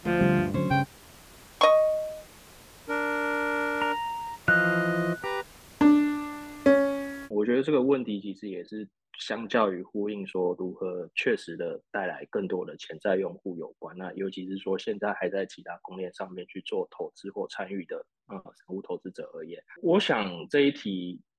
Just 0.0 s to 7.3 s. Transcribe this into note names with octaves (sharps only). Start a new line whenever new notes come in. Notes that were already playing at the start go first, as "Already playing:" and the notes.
D2 F3 C5
D3 G3 C4
G2
D3 F#3 C#4 C5 C#5
G2 C#3 G5
D#5 C#6
D4 A#4
A#5
E3 F3 D#5 F5 F#6
G4 B4 A#5
D4
C#4